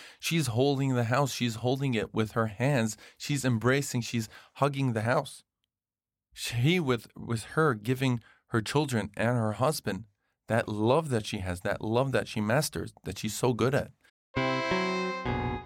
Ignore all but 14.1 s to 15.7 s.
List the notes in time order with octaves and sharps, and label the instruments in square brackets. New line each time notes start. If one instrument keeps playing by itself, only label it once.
[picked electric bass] C3 [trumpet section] C4 C5 [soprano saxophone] E4
[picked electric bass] F#3
[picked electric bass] F1 A#1 B2 [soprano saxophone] G#4